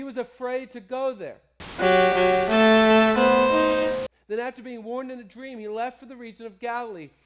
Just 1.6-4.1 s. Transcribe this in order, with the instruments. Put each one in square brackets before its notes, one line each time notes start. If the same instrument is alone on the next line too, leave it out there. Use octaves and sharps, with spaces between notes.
[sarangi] F#3 [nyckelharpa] G4
[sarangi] F#3
[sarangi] A3 [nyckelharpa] A4
[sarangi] B3 [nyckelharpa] C5
[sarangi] D#4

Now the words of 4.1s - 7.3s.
Then, after being warned in a dream, he left for the region of Galilee.